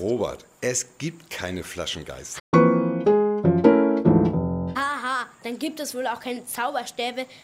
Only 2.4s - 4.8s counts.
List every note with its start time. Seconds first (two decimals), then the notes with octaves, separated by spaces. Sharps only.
2.53 E3 F3 A#3 C4 B4 C#6
3.06 G#3 G#4
3.44 F#2 F3
3.64 A3 C#4 E4 A#4
4.05 D2 G#2 E3 F3 A3
4.33 F1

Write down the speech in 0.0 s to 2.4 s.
Robert, es gibt keine Flaschengeister.